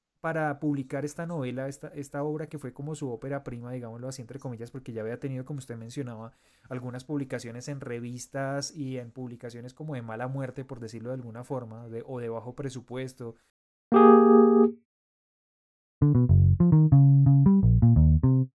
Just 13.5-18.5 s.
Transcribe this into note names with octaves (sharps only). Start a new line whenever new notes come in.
A#3 G4 G#4
D3
B2
F#1
F3
D#3
C#3
C#3
G3
A#1
A#2
D#2
C3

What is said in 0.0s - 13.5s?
para publicar esta novela, esta, esta obra que fue como su ópera prima, digámoslo así entre comillas, porque ya había tenido, como usted mencionaba, algunas publicaciones en revistas y en publicaciones como de mala muerte, por decirlo de alguna forma, de, o de bajo presupuesto,